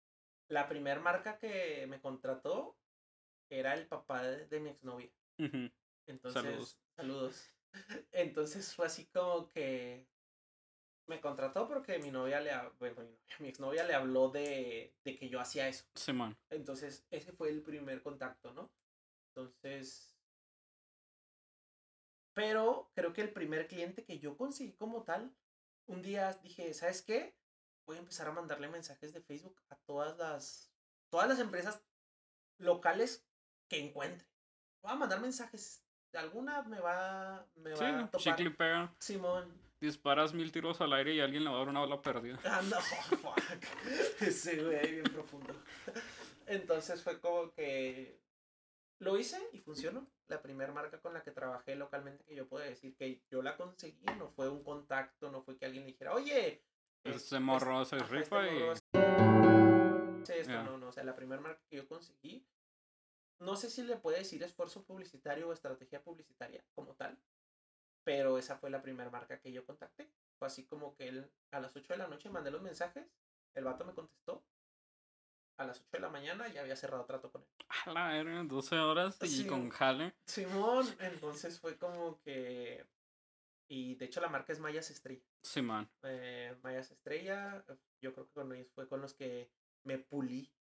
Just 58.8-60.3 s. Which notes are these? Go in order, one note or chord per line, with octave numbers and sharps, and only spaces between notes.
F#3 G3
A2
F#3